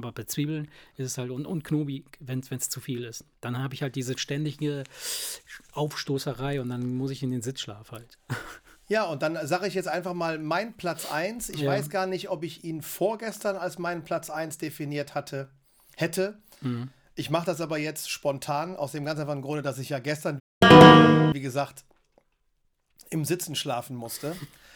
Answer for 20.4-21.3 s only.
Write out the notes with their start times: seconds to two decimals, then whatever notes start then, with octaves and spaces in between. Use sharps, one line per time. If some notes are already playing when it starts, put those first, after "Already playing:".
20.62 A#3
20.70 D#3 B3
20.81 A#3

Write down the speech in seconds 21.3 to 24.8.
wie gesagt, im Sitzen schlafen musste,